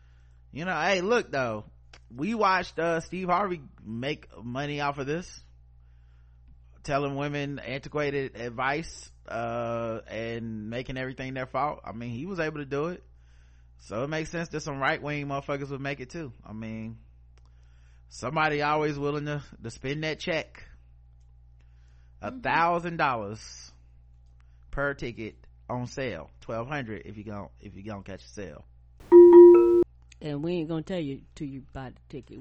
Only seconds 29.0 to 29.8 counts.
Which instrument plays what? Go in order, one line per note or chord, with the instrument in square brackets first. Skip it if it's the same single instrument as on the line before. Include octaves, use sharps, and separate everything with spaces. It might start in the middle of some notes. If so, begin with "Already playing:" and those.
[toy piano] F4
F4
A#4